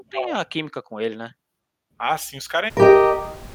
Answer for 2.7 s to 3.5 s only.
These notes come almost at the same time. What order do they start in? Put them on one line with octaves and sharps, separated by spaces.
A#4 G4 D#5